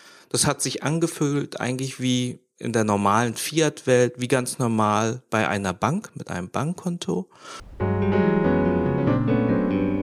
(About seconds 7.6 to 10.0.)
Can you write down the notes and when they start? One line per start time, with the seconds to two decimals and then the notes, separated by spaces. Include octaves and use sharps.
7.80 G2 F#3 G#3
8.02 G3
8.12 F#3 G#3
8.23 E3
8.44 F2 B3 C#4
8.65 F3
8.86 C#3
8.98 C#4
9.07 A#2 C4 D4
9.28 A3 B3 C#4
9.49 F#3 C4 D4
9.71 G2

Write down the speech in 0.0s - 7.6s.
Das hat sich angefühlt eigentlich wie in der normalen Fiat-Welt, wie ganz normal bei einer Bank mit einem Bankkonto.